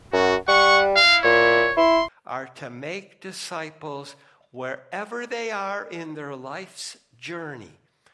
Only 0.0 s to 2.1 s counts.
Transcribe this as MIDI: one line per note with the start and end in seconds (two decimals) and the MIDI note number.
0.13 0.35 42
0.13 0.36 66
0.48 0.98 55
0.48 0.83 78
0.48 0.78 85
0.96 1.70 64
0.96 1.18 77
1.24 1.69 46
1.24 1.75 73
1.77 2.00 64
1.77 2.05 84